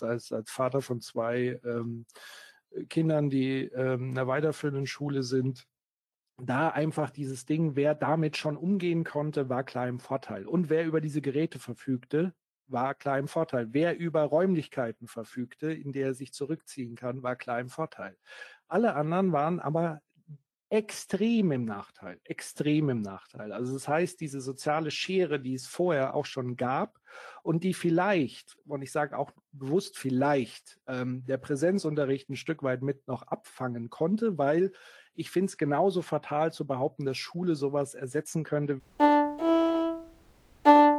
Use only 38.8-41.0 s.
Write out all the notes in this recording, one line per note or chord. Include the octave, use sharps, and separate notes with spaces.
D4
E4
D4